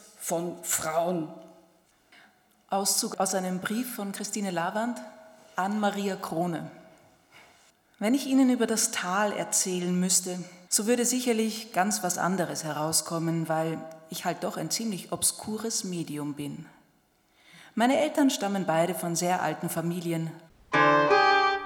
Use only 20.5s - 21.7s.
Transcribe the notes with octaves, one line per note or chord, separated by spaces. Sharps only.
D3 E3 C5
G4 G#4